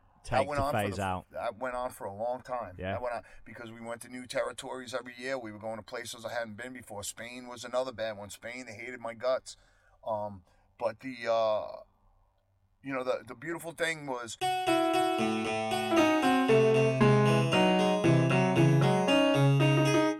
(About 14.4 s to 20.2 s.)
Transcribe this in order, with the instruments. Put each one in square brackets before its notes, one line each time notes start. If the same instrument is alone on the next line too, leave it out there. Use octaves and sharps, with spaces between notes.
[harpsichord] F#4
[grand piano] E4 [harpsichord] F#4
[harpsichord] F#4
A2
A2
F#4
[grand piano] E4
[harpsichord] C#4 [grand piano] D#4
[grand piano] C4 [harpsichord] F#4
[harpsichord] C3 [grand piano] A3
[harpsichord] C3
[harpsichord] C3 [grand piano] G#3
[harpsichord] E3
[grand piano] F#3 [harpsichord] D#4
[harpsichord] G#3
[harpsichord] C3 [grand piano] E3
[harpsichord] C3 [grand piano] F#3
[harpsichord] C#3 [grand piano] E3
[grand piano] F#3 [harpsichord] G#3
[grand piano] C#4 [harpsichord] D#4
[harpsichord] C#3
[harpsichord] C#3 [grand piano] D#4
[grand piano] D#4
[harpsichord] G#4
[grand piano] D#4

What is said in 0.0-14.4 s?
take went to on for phase the- out? That went on for a long time. Yeah. That went on because we went to new territories every year. We were going to places I hadn't been before. Spain was another bad one. Spain, they hated my guts. Um, but the uh, you know the the beautiful thing was